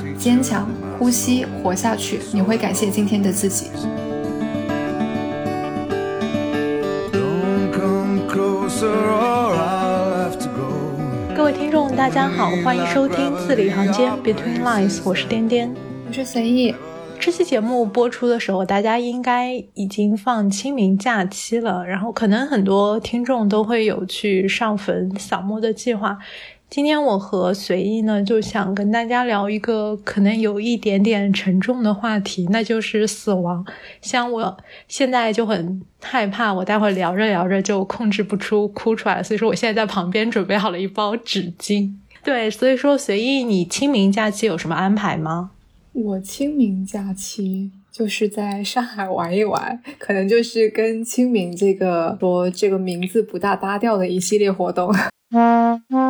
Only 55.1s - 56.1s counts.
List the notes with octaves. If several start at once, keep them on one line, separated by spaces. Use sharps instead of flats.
A#3
C4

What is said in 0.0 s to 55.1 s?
坚强，呼吸，活下去。你会感谢今天的自己。各位听众，大家好，欢迎收听字里行间 Between Lines，我是颠颠，我是随意。这期节目播出的时候，大家应该已经放清明假期了，然后可能很多听众都会有去上坟扫墓的计划。今天我和随意呢，就想跟大家聊一个可能有一点点沉重的话题，那就是死亡。像我现在就很害怕，我待会聊着聊着就控制不出哭出来，所以说我现在在旁边准备好了一包纸巾。对，所以说随意，你清明假期有什么安排吗？我清明假期。就是在上海玩一玩，可能就是跟清明这个说这个名字不大搭调的一系列活动。